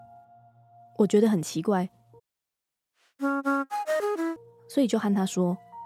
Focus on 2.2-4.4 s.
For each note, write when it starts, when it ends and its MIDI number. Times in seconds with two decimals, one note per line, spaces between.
3.20 3.40 61
3.44 3.62 61
3.71 3.82 80
3.86 3.99 75
4.01 4.15 68
4.17 4.29 64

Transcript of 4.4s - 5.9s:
所以就和他说，